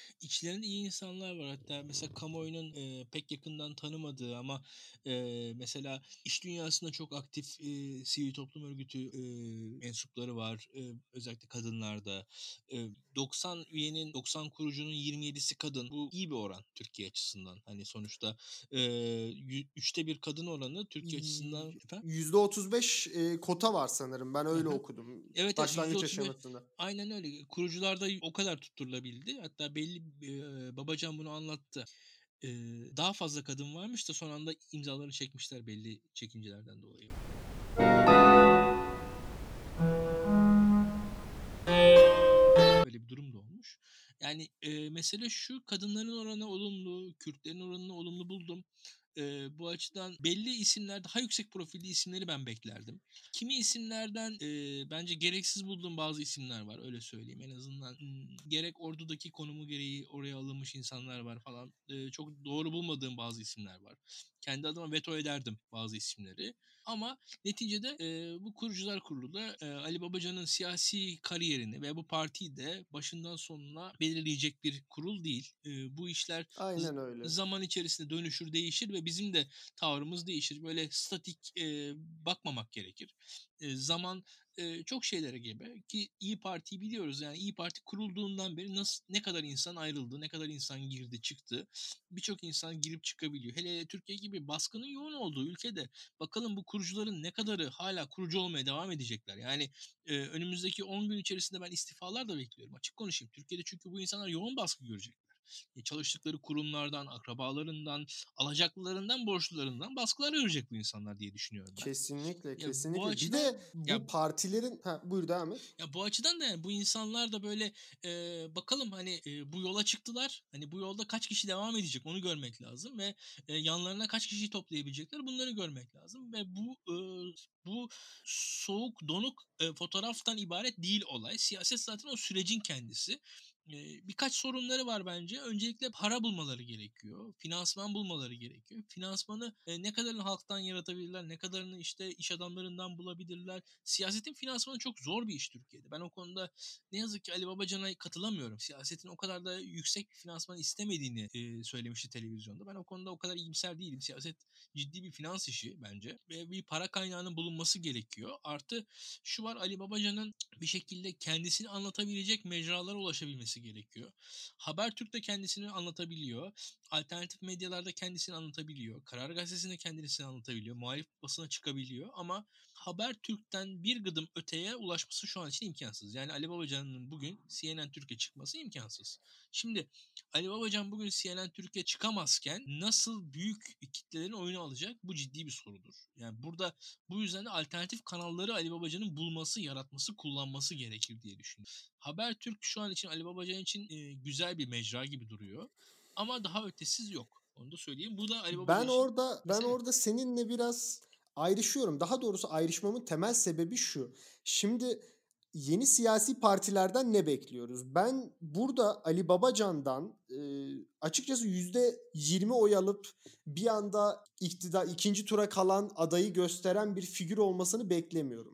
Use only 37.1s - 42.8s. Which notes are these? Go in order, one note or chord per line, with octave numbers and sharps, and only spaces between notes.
G1 B2 F#4 A#4 F5
C#2 E3 A3 F#4 B4 A5 D#6
E3
G#3
F3 G4
D#4 C5
E3 A4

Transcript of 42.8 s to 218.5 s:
Öyle bir durum da olmuş. Yani e, mesele şu kadınların oranı olumlu, Kürtlerin oranını olumlu buldum. E, bu açıdan belli isimler, daha yüksek profilli isimleri ben beklerdim. Kimi isimlerden e, bence gereksiz bulduğum bazı isimler var öyle söyleyeyim. En azından hmm, gerek ordudaki konumu gereği oraya alınmış insanlar var falan. E, çok doğru bulmadığım bazı isimler var. Kendi adıma veto ederdim bazı isimleri. Ama neticede e, bu kurucular kurulu da e, Ali Babacan'ın siyasi kariyerini ve bu partiyi de başından sonuna belirleyecek bir kurul değil. E, bu işler Aynen öyle. zaman içerisinde dönüşür, değişir ve bizim de tavrımız değişir. Böyle statik e, bakmamak gerekir. E, zaman e, çok şeylere gebe ki İyi Parti'yi biliyoruz. Yani İyi Parti kurulduğundan beri nasıl ne kadar insan ayrıldı, ne kadar insan girdi, çıktı. Birçok insan girip çıkabiliyor. Hele Türkiye gibi baskının yoğun olduğu ülkede bakalım bu kurucuların ne kadarı hala kurucu olmaya devam edecekler. Yani e, önümüzdeki 10 gün içerisinde ben istifalar da bekliyorum. Açık konuşayım. Türkiye'de çünkü bu insanlar yoğun baskı görecek çalıştıkları kurumlardan, akrabalarından, alacaklılarından, borçlularından baskılar görecek bu insanlar diye düşünüyorum ben. Kesinlikle, kesinlikle. Ya açıdan, bir de bu ya, partilerin ha buyur devam et. Ya bu açıdan da yani bu insanlar da böyle e, bakalım hani e, bu yola çıktılar. Hani bu yolda kaç kişi devam edecek onu görmek lazım ve e, yanlarına kaç kişi toplayabilecekler bunları görmek lazım ve bu e, bu soğuk, donuk e, fotoğraftan ibaret değil olay. Siyaset zaten o sürecin kendisi birkaç sorunları var bence. Öncelikle para bulmaları gerekiyor. Finansman bulmaları gerekiyor. Finansmanı ne kadarını halktan yaratabilirler, ne kadarını işte iş adamlarından bulabilirler. Siyasetin finansmanı çok zor bir iş Türkiye'de. Ben o konuda ne yazık ki Ali Babacan'a katılamıyorum. Siyasetin o kadar da yüksek bir finansman istemediğini söylemişti televizyonda. Ben o konuda o kadar iyimser değilim. Siyaset ciddi bir finans işi bence. Ve bir para kaynağının bulunması gerekiyor. Artı şu var Ali Babacan'ın bir şekilde kendisini anlatabilecek mecralara ulaşabilmesi olması gerekiyor. Habertürk de kendisini anlatabiliyor. Alternatif medyalarda kendisini anlatabiliyor. Karar Gazetesi'nde kendisini anlatabiliyor. Muhalif basına çıkabiliyor ama Habertürk'ten bir gıdım öteye ulaşması şu an için imkansız. Yani Ali Babacan'ın bugün CNN Türkiye çıkması imkansız. Şimdi Ali Babacan bugün CNN Türkiye çıkamazken nasıl büyük kitlelerin oyunu alacak? Bu ciddi bir sorudur. Yani burada bu yüzden de alternatif kanalları Ali Babacan'ın bulması, yaratması, kullanması gerekir diye düşünüyorum. Habertürk şu an için Ali Babacan için e, güzel bir mecra gibi duruyor. Ama daha ötesiz yok. Onu da söyleyeyim. Bu da Ali Babacan Ben için orada ben orada seninle biraz ayrışıyorum. Daha doğrusu ayrışmamın temel sebebi şu. Şimdi yeni siyasi partilerden ne bekliyoruz? Ben burada Ali Babacan'dan e, açıkçası %20 oy alıp bir anda iktidar ikinci tura kalan adayı gösteren bir figür olmasını beklemiyorum.